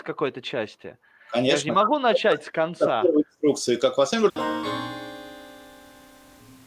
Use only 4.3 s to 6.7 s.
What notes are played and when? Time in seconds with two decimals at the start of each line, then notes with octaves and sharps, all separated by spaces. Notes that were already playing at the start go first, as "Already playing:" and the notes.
4.36 A#3 D#4 C5 F#5 A#5
4.64 C4 D4 G#4 C#6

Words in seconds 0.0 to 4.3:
какой-то части. Конечно. Я же не могу начать с конца. Инструкции, как в Assembler,